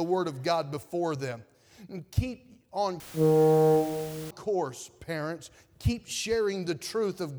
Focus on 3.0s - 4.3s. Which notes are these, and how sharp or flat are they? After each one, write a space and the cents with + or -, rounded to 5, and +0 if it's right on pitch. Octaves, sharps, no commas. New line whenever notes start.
D#3 +10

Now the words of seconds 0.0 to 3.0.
Word of God before them. And keep on